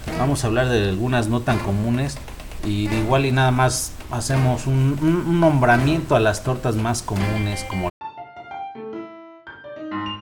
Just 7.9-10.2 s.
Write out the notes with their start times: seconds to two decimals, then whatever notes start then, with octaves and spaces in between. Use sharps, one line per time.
8.01 A5
8.18 F5
8.36 F5
8.51 G5
8.75 A3
8.93 E4
9.47 G6
9.64 D5
9.76 D#4
9.91 G#2
10.06 F7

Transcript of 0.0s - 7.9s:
Vamos a hablar de algunas no tan comunes y de igual y nada más hacemos un, nombramiento a las tortas más comunes como